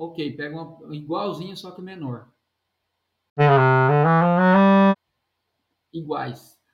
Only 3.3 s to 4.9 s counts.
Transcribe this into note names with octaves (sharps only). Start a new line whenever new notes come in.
D3
C#3
C3
D3
E3
F3
F#3
G3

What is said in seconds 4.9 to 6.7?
iguais.